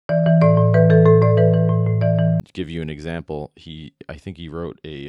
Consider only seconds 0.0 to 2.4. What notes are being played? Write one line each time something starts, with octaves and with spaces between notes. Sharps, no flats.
E3 D5
E3
A2 D5
A2
E3 B4
E3 A4
A2 A4
A2 D5
E3 B4
E3
A2
A2
E3 D5
E3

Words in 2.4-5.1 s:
give you an example, he I think he wrote a